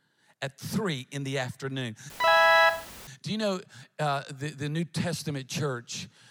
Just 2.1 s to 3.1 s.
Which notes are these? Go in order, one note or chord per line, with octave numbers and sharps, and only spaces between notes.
E5 G#5 B5